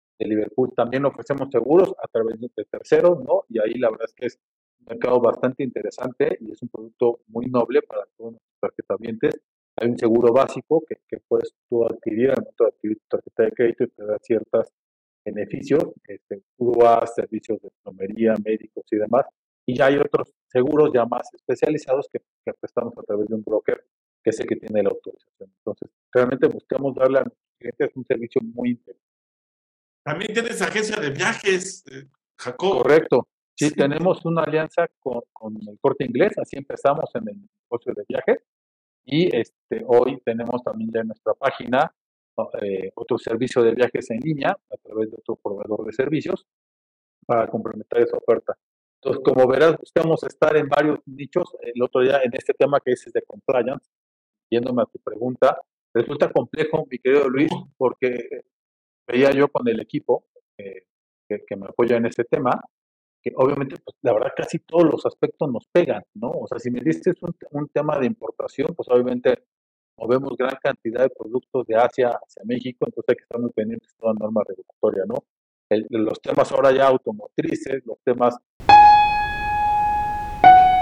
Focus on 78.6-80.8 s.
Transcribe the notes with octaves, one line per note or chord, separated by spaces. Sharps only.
G#5
F#5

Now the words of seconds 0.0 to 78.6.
de Liverpool. También ofrecemos seguros a través de terceros, ¿no? Y ahí la verdad es que es un mercado bastante interesante y es un producto muy noble para todos nuestros tarjetavientes. Hay un seguro básico que, puedes tú adquirir al momento adquirir tu tarjeta de crédito y te da ciertos beneficios, este, servicios de plomería, médicos y demás. Y ya hay otros seguros ya más especializados que, que prestamos a través de un broker que es el que tiene la autorización. Entonces, realmente buscamos darle a nuestros clientes un servicio muy interesante. También tienes agencia de viajes, eh, Jacob. Correcto. Sí, tenemos una alianza con, el corte inglés, así empezamos en el negocio de viajes. Y este, hoy tenemos también ya en nuestra página eh, otro servicio de viajes en línea a través de otro proveedor de servicios para complementar esa oferta. Entonces, como verás, buscamos estar en varios nichos. El otro día en este tema que es de compliance, yéndome a tu pregunta, resulta complejo, mi querido Luis, porque veía yo con el equipo eh, que, me apoya en este tema, que obviamente, pues, la verdad, casi todos los aspectos nos pegan, ¿no? O sea, si me dices un, tema de importación, pues obviamente movemos gran cantidad de productos de Asia hacia México, entonces hay que estar muy pendientes de toda norma regulatoria, ¿no? los temas ahora ya automotrices, los temas,